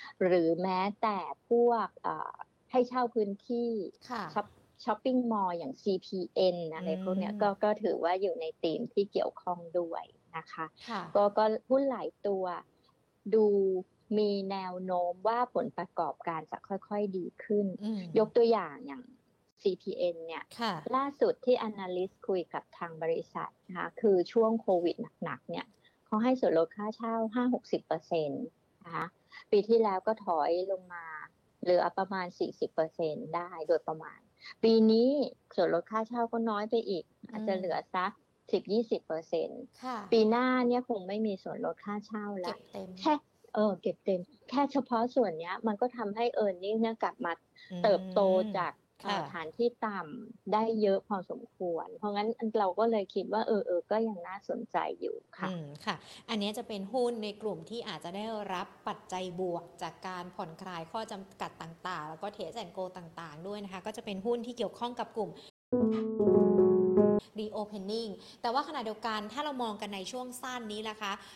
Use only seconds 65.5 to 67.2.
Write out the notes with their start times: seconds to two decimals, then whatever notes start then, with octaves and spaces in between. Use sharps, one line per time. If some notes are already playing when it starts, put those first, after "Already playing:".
65.72 B3
65.80 A3
66.19 G#3
66.27 F#3
66.34 G#3
66.58 F#3
66.97 G#3